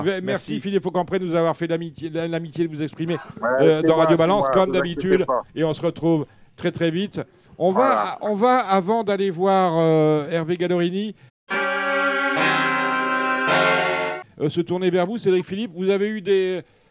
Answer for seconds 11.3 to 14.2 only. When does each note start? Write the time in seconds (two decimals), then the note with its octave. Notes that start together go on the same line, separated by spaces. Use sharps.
11.51 G3 C#4 G4 G5 F6
12.36 D#3 F#3 C4
13.47 F2 D#3 A3 F#4 F5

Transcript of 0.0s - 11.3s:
Merci, Merci. Philippe Aucampré de nous avoir fait l'amitié, l'amitié de vous exprimer Ouais, euh, dans Radio Balance moi, comme d'habitude. Et on se retrouve très très vite. On va, on va avant d'aller voir euh, Hervé Gallorini